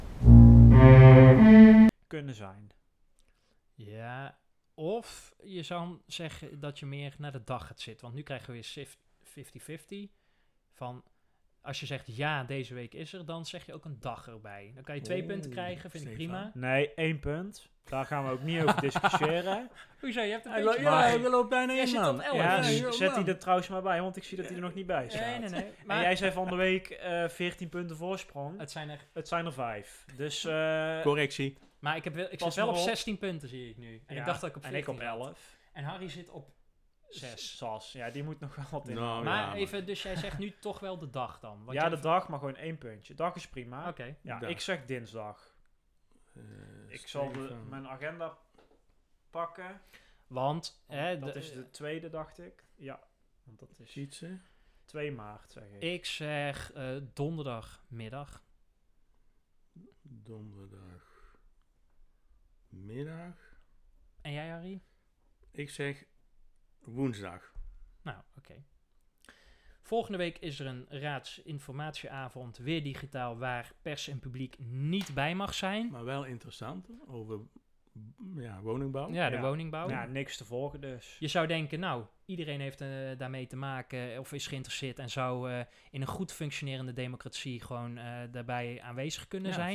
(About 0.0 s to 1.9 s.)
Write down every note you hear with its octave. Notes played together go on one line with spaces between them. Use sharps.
A#1
C3
A3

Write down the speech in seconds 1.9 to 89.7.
kunnen zijn. Ja, of je zou zeggen dat je meer naar de dag gaat zitten. Want nu krijgen we weer sif- 50-50. Van als je zegt ja, deze week is er, dan zeg je ook een dag erbij. Dan kan je twee punten krijgen, vind ik prima. Nee, één punt. Daar gaan we ook niet over discussiëren. Hoezo, je hebt een Hij maar- ja, hij loopt bijna Jij in, zit man. op elf. Ja, Ja, joh, zet hij er trouwens maar bij, want ik zie dat hij er nog niet bij staat. Nee, nee, nee. En Maar jij zei van de week eh 14 punten voorsprong. het zijn er... Het zijn er vijf. Dus eh Correctie. Maar ik, heb wel, ik Pas zit wel op maar op. 16 punten, zie ik nu. En ja, ik dacht dat ik op en 14 ik op zat. 11. En Harry zit op 6. Sas. Ja, die moet nog wel wat in. Nou, maar ja, maar- even, dus jij zegt nu toch wel de dag dan? Want ja, jij- de dag, maar gewoon één puntje. Dag is prima. Oké. Ja, Dag. ik zeg dinsdag. Eh, Ik zal de, Stefan. mijn agenda pakken. Want hè, dat de- is de tweede, dacht ik. Ja, want dat is Tjitse. 2 maart, zeg ik. ik zeg eh, donderdagmiddag. Donderdag. Middag. En jij, Harry? Ik zeg woensdag. Nou, oké. Volgende week is er een raadsinformatieavond, weer digitaal, waar pers en publiek niet bij mag zijn. Maar wel interessant over ja, woningbouw. Ja, de Ja. woningbouw. Ja, niks te volgen dus. Je zou denken, nou, iedereen heeft eh, daarmee te maken of is geïnteresseerd en zou eh, in een goed functionerende democratie gewoon eh, daarbij aanwezig kunnen Ja, zijn.